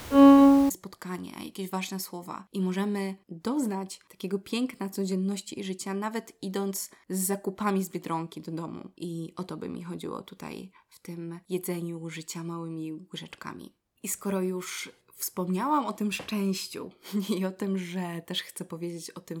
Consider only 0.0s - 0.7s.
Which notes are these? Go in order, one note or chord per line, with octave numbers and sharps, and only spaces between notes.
C#4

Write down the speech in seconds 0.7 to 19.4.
spotkanie, jakieś ważne słowa. I możemy doznać takiego piękna codzienności i życia, nawet idąc z zakupami z biedronki do domu. I o to by mi chodziło tutaj w tym jedzeniu życia małymi łyżeczkami. I skoro już wspomniałam o tym szczęściu i o tym, że też chcę powiedzieć o tym